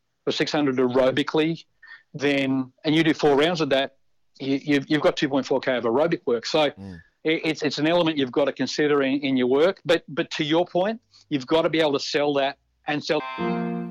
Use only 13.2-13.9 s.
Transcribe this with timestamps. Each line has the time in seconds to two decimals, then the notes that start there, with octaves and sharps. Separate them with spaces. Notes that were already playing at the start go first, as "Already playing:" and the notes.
Already playing: C3 C4
13.38 F3 A#3 F4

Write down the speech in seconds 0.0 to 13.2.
or 600 aerobically. Then, and you do four rounds of that, you, you've, you've got 2.4k of aerobic work. So it, it's it's an element you've got to consider in, in your work. But but to your point, you've got to be able to sell that and sell